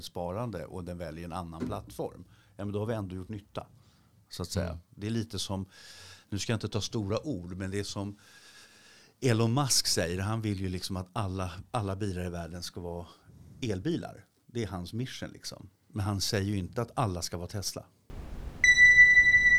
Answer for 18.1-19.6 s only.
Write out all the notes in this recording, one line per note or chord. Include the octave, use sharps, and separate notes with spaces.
B6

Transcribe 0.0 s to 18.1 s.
sparande och den väljer en annan plattform. Ja, men då har vi ändå gjort nytta. Så att säga. Det är lite som, nu ska jag inte ta stora ord, men det är som Elon Musk säger. Han vill ju liksom att alla, alla bilar i världen ska vara elbilar. Det är hans mission liksom. Men han säger ju inte att alla ska vara Tesla.